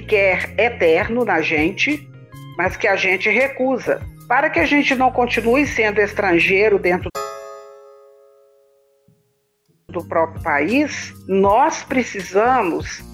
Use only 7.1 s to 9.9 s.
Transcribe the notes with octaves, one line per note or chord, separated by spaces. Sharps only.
G#4 C#5 E5 A5 D#6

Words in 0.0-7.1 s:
quer eterno na gente, mas que a gente recusa. Para que a gente não continue sendo estrangeiro dentro